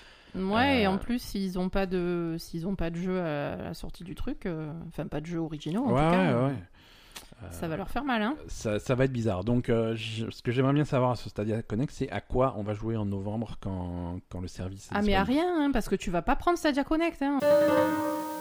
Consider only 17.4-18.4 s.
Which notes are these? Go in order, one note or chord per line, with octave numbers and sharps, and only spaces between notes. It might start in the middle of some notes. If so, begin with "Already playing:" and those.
D4 D5
D#4
D#4
D4 C5
D#4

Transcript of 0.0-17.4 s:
Ouais, et euh, en plus, s'ils ont pas de, s'ils ont pas de jeu à la sortie du truc, euh, enfin pas de jeu originaux, en ouais, tout cas, ouais, ouais. ça va leur faire mal, hein. Ça, ça va être bizarre. Donc euh, je- ce que j'aimerais bien savoir à ce Stadia Connect, c'est à quoi on va jouer en novembre quand quand le service. est Ah mais à rien, hein, parce que tu vas pas prendre Stadia Connect, hein,